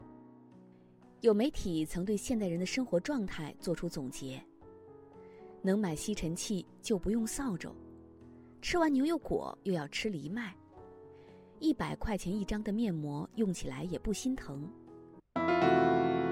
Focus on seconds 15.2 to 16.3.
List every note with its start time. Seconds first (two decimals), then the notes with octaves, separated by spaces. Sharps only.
15.36 F2 E4
15.48 F4
15.62 C3 E3 A3 F#4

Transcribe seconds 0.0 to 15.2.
有媒体曾对现代人的生活状态做出总结：能买吸尘器就不用扫帚，吃完牛油果又要吃藜麦，一百块钱一张的面膜用起来也不心疼，